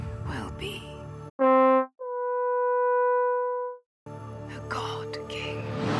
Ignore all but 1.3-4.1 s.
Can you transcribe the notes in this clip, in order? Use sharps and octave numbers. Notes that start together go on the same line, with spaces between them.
C4
B4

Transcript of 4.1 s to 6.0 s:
a god king.